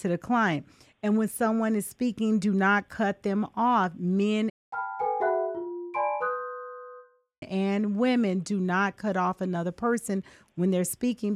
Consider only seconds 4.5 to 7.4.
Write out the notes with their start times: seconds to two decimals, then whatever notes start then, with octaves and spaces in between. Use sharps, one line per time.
4.72 G5 A5 B5 F6
4.99 A4 B4 G5 G#5
5.20 F#4 G#4 E5 F#5 B5 F#6
5.55 F4
5.94 D5 G#5 A5 B5 C6 D7
6.20 B4 C6 D#6 F#6 G6